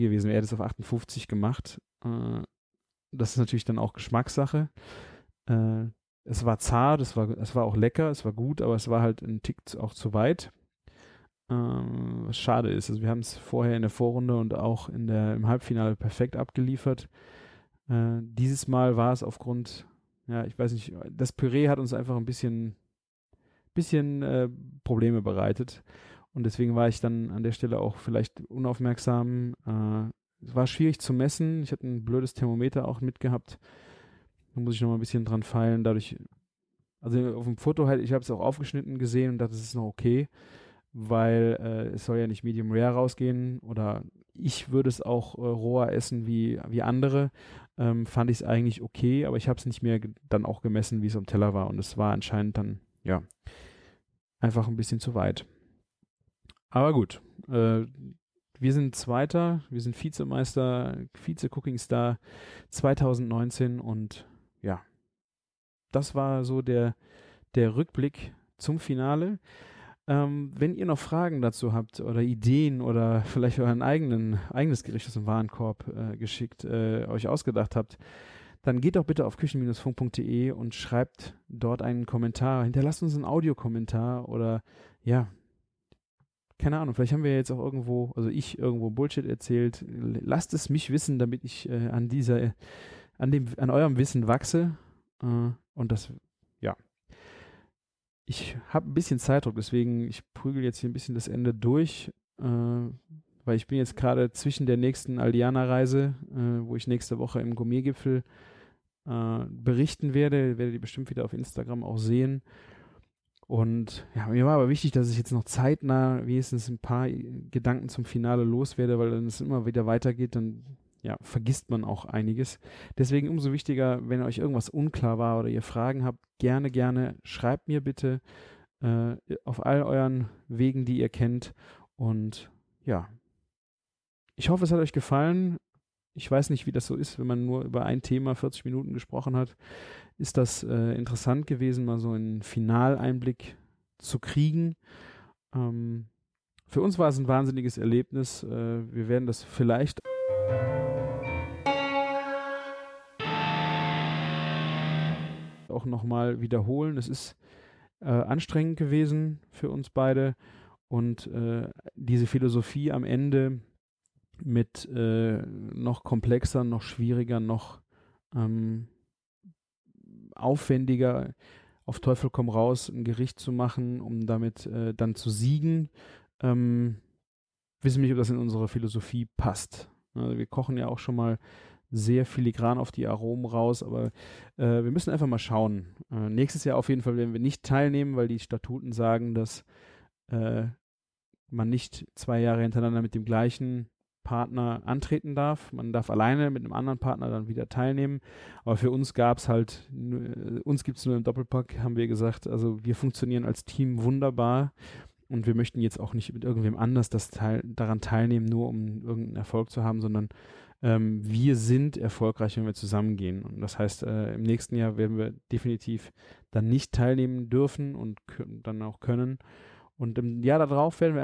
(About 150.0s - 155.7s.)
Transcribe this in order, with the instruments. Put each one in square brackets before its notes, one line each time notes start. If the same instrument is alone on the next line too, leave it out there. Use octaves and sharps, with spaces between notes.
[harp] C5
G2 G#3
B1 A#2 C4 E5 F#6
D3
C#2
E2 A#5 D7
[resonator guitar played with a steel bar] C#4
[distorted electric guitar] D#2 A4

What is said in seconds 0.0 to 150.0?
gewesen wäre. Er hat es auf 58 gemacht. Äh, das ist natürlich dann auch Geschmackssache. Äh, es war zart, es war, es war auch lecker, es war gut, aber es war halt ein Tick auch zu weit. Ähm, was schade ist. Also wir haben es vorher in der Vorrunde und auch in der, im Halbfinale perfekt abgeliefert. Äh, dieses Mal war es aufgrund ja, ich weiß nicht, das Püree hat uns einfach ein bisschen, bisschen äh, Probleme bereitet. Und deswegen war ich dann an der Stelle auch vielleicht unaufmerksam. Äh, es war schwierig zu messen. Ich hatte ein blödes Thermometer auch mitgehabt. Da muss ich noch mal ein bisschen dran feilen. Dadurch, also auf dem Foto halt, ich habe es auch aufgeschnitten gesehen und dachte, das ist noch okay weil äh, es soll ja nicht Medium Rare rausgehen oder ich würde es auch äh, roher essen wie, wie andere, ähm, fand ich es eigentlich okay, aber ich habe es nicht mehr dann auch gemessen, wie es am Teller war und es war anscheinend dann, ja, einfach ein bisschen zu weit. Aber gut, äh, wir sind Zweiter, wir sind Vizemeister, Vize-Cooking Star 2019 und ja, das war so der, der Rückblick zum Finale. Ähm, wenn ihr noch Fragen dazu habt oder Ideen oder vielleicht euren eigenen, eigenes Gericht aus dem Warenkorb äh, geschickt, äh, euch ausgedacht habt, dann geht doch bitte auf küchen-funk.de und schreibt dort einen Kommentar. Hinterlasst uns einen Audiokommentar oder ja, keine Ahnung, vielleicht haben wir jetzt auch irgendwo, also ich irgendwo Bullshit erzählt. Lasst es mich wissen, damit ich äh, an dieser, an dem, an eurem Wissen wachse. Äh, und das, ja. Ich habe ein bisschen Zeitdruck, deswegen ich prügel jetzt hier ein bisschen das Ende durch, äh, weil ich bin jetzt gerade zwischen der nächsten Aldiana-Reise, äh, wo ich nächste Woche im Gourmet-Gipfel äh, berichten werde, werdet ihr bestimmt wieder auf Instagram auch sehen. Und ja, mir war aber wichtig, dass ich jetzt noch zeitnah wenigstens ein paar Gedanken zum Finale loswerde, weil dann es immer wieder weitergeht, dann ja, vergisst man auch einiges. Deswegen umso wichtiger, wenn euch irgendwas unklar war oder ihr Fragen habt, gerne, gerne schreibt mir bitte äh, auf all euren Wegen, die ihr kennt. Und ja, ich hoffe, es hat euch gefallen ich weiß nicht, wie das so ist, wenn man nur über ein Thema 40 Minuten gesprochen hat. Ist das äh, interessant gewesen, mal so einen Finaleinblick zu kriegen? Ähm, für uns war es ein wahnsinniges Erlebnis. Äh, wir werden das vielleicht